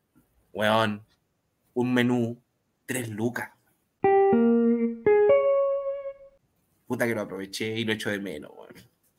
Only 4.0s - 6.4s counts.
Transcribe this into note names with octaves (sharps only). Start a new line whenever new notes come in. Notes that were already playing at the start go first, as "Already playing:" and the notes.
G4
A#3
G#4
C#5